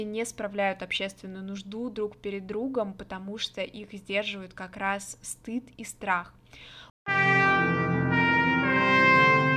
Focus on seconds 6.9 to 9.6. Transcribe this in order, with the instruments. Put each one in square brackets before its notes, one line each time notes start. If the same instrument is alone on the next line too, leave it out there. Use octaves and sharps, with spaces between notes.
[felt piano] F1 [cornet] G4
[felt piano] F2
F1
E3
F1
F2
[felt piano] C3 [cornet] A#4
[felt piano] E3
C4
[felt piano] G3 [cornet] C5
[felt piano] C3
E3
D2
C3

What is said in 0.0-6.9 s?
не справляют общественную нужду друг перед другом, потому что их сдерживают как раз стыд и страх.